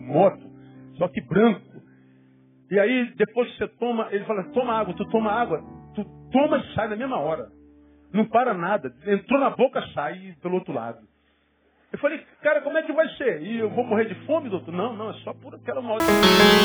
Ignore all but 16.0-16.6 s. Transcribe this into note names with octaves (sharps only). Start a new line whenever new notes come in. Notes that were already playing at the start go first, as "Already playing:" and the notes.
Already playing: E4
G#3
F#3 A3
G#3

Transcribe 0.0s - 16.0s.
moto, só que branco. E aí, depois você toma, ele fala, toma água, tu toma água, tu toma e sai na mesma hora. Não para nada. Entrou na boca, sai pelo outro lado. Eu falei, cara, como é que vai ser? E eu vou morrer de fome, doutor? Não, não, é só por aquela mal.